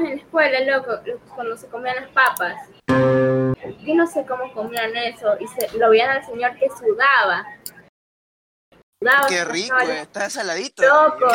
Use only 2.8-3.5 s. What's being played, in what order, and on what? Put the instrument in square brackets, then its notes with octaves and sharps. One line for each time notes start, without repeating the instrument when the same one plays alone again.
[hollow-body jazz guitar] C3